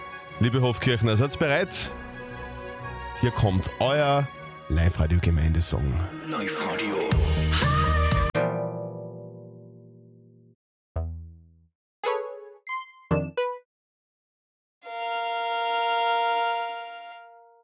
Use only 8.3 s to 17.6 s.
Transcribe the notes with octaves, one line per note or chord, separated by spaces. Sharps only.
A#2 E3 F3 G3 B3 G4
E2
G#4 A4 B4 C#5
C6 C7
F2 C3 D#3 D4 E7
B4
A#4 F5